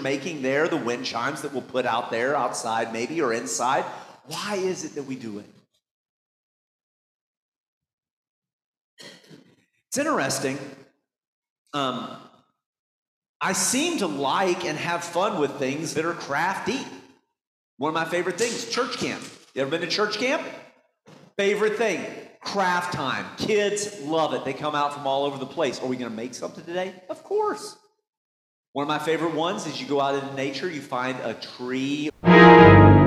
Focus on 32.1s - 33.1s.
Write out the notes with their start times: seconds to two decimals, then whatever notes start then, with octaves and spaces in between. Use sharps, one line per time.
32.26 F3 D#4 E4 G#4 A#4
32.63 G1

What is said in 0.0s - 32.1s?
making there, the wind chimes that we'll put out there, outside maybe, or inside? Why is it that we do it? It's interesting. Um, I seem to like and have fun with things that are crafty. One of my favorite things, church camp. You ever been to church camp? Favorite thing, craft time. Kids love it. They come out from all over the place. Are we going to make something today? Of course. One of my favorite ones is you go out into nature, you find a tree